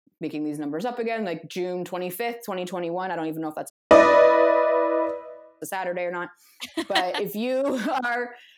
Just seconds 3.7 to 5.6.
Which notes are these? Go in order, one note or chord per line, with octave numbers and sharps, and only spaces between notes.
E4 B4 D5 D#5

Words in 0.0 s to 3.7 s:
making these numbers up again, like June 25th, 2021, I don't even know if that's